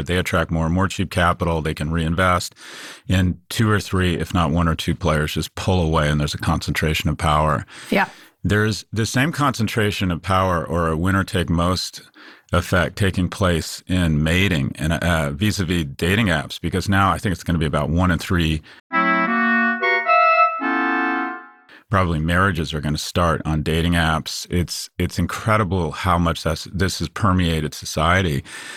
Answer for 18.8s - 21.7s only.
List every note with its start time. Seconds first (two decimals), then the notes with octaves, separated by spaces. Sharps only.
18.92 F#3 A3 C4 E4
19.26 A#3 F#4
19.81 F#4 G4 B4 F5 A#5 C#6
20.06 E5 F5 E6
20.61 B3 C#4 E4 F4 G4 A4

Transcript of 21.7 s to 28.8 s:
probably marriages are going to start on dating apps. It's it's incredible how much that's this has permeated society,